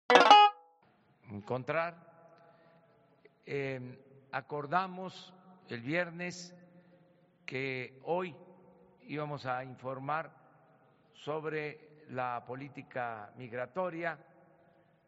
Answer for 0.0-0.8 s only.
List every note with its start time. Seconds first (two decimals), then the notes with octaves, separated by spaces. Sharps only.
0.10 B3
0.15 F#3
0.20 F4
0.25 A3
0.30 G#4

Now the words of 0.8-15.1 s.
encontrar. Eh, acordamos el viernes que hoy íbamos a informar sobre la política migratoria